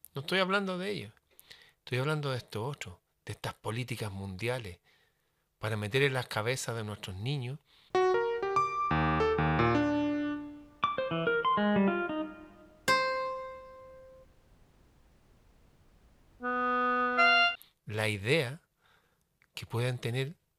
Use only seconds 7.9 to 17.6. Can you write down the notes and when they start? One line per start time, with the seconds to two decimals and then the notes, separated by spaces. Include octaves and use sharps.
7.95 F#4
8.14 A#4
8.43 G4
8.56 D6
8.91 D#2
9.20 A4
9.38 D#2
9.59 A#2
9.75 D4
10.84 D6
10.98 C5
11.11 E3
11.27 A#4
11.45 C6
11.57 G#3
11.76 G3
11.88 F4
12.09 D#4
12.88 C5
16.43 B3
17.18 F5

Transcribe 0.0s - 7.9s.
no estoy hablando de ellos, estoy hablando de esto otro, de estas políticas mundiales, para meter en las cabezas de nuestros niños